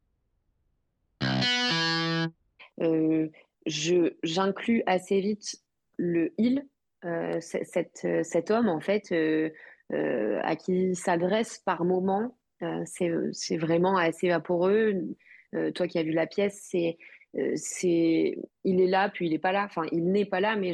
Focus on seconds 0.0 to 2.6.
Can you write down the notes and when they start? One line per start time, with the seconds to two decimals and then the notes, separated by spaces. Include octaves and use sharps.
1.22 C2
1.42 B3
1.70 E3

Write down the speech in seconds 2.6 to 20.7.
Euh, J'inclus assez vite le il, euh, cet homme en fait euh, à qui s'adresse par moment. C'est vraiment assez vaporeux. toi qui as vu la pièce, c'est c'est il est là puis il n'est pas là enfin il n'est pas là mais